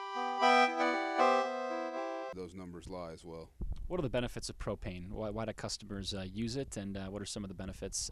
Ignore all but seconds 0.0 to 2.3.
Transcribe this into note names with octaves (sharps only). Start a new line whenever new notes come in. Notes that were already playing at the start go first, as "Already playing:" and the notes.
Already playing: G4 G5 B5
B3
B3 E5 G5
E4
D5 F#5
G4
B3 C5 E5
B3
E4
G4